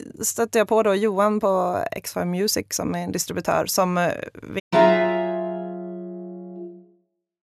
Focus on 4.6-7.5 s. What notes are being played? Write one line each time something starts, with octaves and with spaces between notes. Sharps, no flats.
F#3 F4 G#4 E5 G#5 A#5